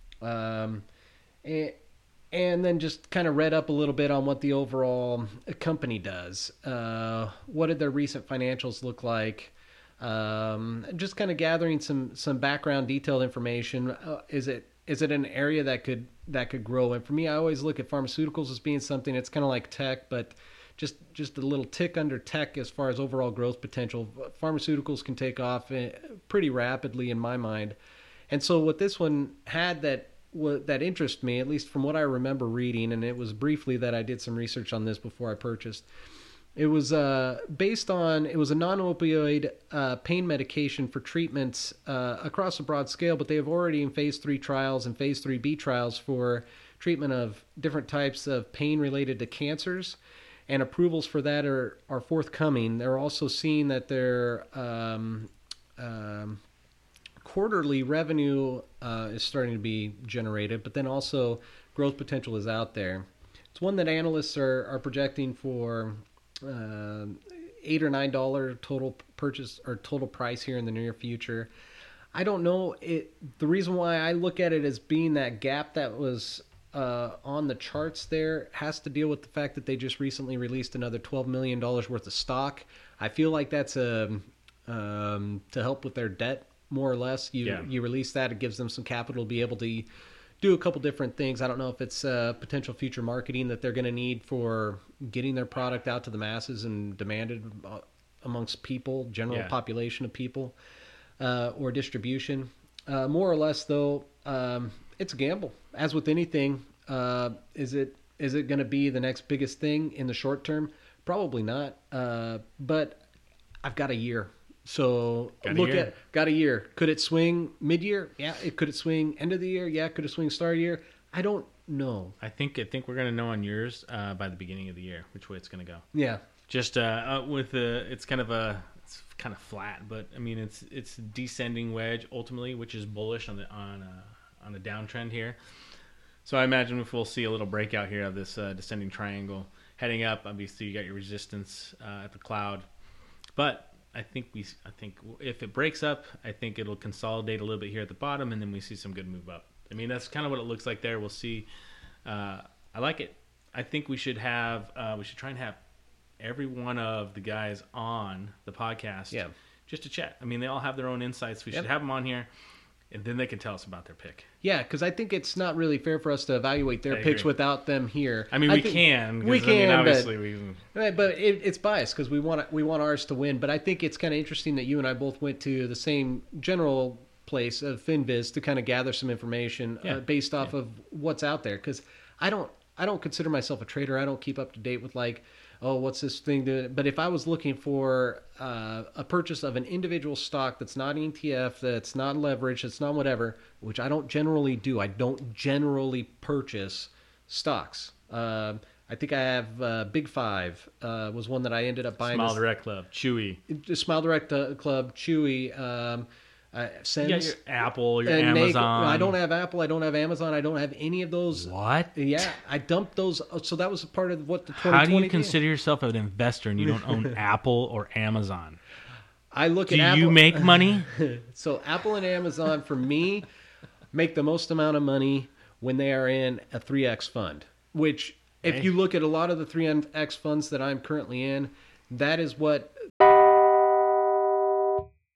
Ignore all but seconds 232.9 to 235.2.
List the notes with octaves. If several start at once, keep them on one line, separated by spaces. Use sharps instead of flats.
G4 D#5 F#5 B5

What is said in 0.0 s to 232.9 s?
Um, and then just kind of read up a little bit on what the overall company does. Uh, what did their recent financials look like? Um, just kind of gathering some some background, detailed information. Uh, is it is it an area that could that could grow? And for me, I always look at pharmaceuticals as being something that's kind of like tech, but just just a little tick under tech as far as overall growth potential. Pharmaceuticals can take off eh, pretty rapidly in my mind, and so what this one had that that interest me, at least from what I remember reading, and it was briefly that I did some research on this before I purchased. It was uh, based on it was a non-opioid uh, pain medication for treatments uh, across a broad scale, but they have already in phase three trials and phase three B trials for treatment of different types of pain related to cancers, and approvals for that are are forthcoming. They're also seeing that their um, um, quarterly revenue uh, is starting to be generated, but then also growth potential is out there. It's one that analysts are, are projecting for uh, eight or nine dollar total purchase or total price here in the near future. I don't know it. The reason why I look at it as being that gap that was uh, on the charts there has to deal with the fact that they just recently released another twelve million dollars worth of stock. I feel like that's a um, to help with their debt more or less. You Yeah. you release that, it gives them some capital to be able to do a couple different things. I don't know if it's uh, potential future marketing that they're going to need for getting their product out to the masses and demanded uh, amongst people, general Yeah. population of people, uh, or distribution. Uh, more or less, though, um, it's a gamble. As with anything, uh, is it is it going to be the next biggest thing in the short term? Probably not. Uh, but I've got a year. So Got look at got a year. Could it swing mid year? Yeah. It could it swing end of the year? Yeah. Could it swing start year? I don't know. I think I think we're gonna know on yours uh, by the beginning of the year which way it's gonna go. Yeah. Just uh, uh, with the it's kind of a it's kind of flat, but I mean it's it's descending wedge ultimately, which is bullish on the on uh, on the downtrend here. So I imagine if we'll see a little breakout here of this uh, descending triangle heading up. Obviously, you got your resistance uh, at the cloud, but I think we I think if it breaks up, I think it'll consolidate a little bit here at the bottom, and then we see some good move up. I mean that's kind of what it looks like there. We'll see. Uh, I like it. I think we should have uh, we should try and have every one of the guys on the podcast Yeah. just to chat. I mean, they all have their own insights. We Yep. should have them on here, and then they can tell us about their pick. Yeah, because I think it's not really fair for us to evaluate their I picks agree. without them here. I mean, we think- can. we I mean, can, but- obviously, we. But it, it's biased because we want we want ours to win. But I think it's kind of interesting that you and I both went to the same general place of Finviz to kind of gather some information Yeah, uh, based off of what's out there. Because I don't I don't consider myself a trader. I don't keep up to date with like oh what's this thing doing. But if I was looking for uh, a purchase of an individual stock that's not ETF, that's not leveraged, that's not whatever, which I don't generally do. I don't generally purchase stocks. Um I think I have uh, Big Five uh, was one that I ended up buying. Smile Direct Club, Chewy. Smile Direct uh, Club, Chewy, um, uh, You your Apple, your. Amazon. I don't have Apple. I don't have Amazon. I don't have any of those. What? Yeah, I dumped those. uh, So that was a part of what the 2020. How do you did. consider yourself an investor and you don't own Apple or Amazon? I look Do at Apple. you make money? So Apple and Amazon for me make the most amount of money when they are in a 3x fund, which if you look at a lot of the 3x funds that I'm currently in, that is what